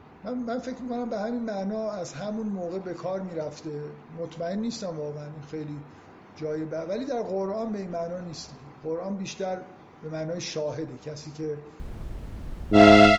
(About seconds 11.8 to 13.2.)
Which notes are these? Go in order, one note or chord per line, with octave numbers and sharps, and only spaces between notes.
G#2 E5 F5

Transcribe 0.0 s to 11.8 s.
من, من فکر می‌کنم به همین معنا از همون موقع به کار می‌رفته. مطمئن نیستم واقعا خیلی جای ب... ولی در قرآن به این معنا نیست. قرآن بیشتر به معنای شاهده کسی که